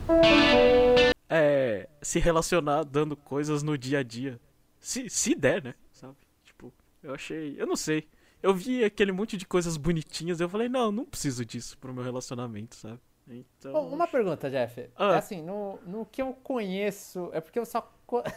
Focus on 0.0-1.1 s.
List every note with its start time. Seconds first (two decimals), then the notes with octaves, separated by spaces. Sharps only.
0.08 E4
0.23 A3
0.30 D4
0.38 B3
0.53 B3
0.97 D4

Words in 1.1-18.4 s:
é, se relacionar dando coisas no dia a dia. Se, se der, né? Sabe? Tipo, eu achei. Eu não sei. Eu vi aquele monte de coisas bonitinhas eu falei, não, não preciso disso pro meu relacionamento, sabe? Então. Bom, uma pergunta, Jeff. Ah. É assim, no, no que eu conheço. É porque eu só.